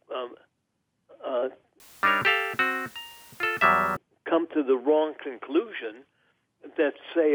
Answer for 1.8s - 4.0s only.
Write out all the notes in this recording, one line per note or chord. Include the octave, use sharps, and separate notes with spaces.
G3 D4 D#4 A#4 C#5
G4 A4 F5
C4 F#4
A#5
F4 A4
E2 F#3 G3 E5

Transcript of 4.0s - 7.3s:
come to the wrong conclusion that, say,